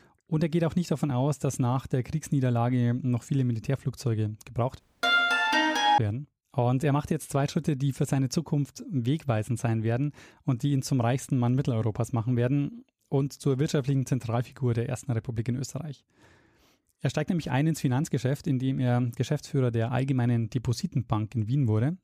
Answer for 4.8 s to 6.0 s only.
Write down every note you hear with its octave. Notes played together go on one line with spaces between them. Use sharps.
F5
A5
D#4
G#5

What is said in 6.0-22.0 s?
werden. Und er macht jetzt zwei Schritte, die für seine Zukunft wegweisend sein werden und die ihn zum reichsten Mann Mitteleuropas machen werden und zur wirtschaftlichen Zentralfigur der Ersten Republik in Österreich. Er steigt nämlich ein ins Finanzgeschäft, indem er Geschäftsführer der Allgemeinen Depositenbank in Wien wurde.